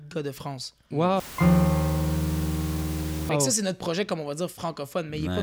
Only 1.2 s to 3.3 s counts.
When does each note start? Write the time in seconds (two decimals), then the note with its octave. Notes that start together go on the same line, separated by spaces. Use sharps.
1.38 D#2 F3 C6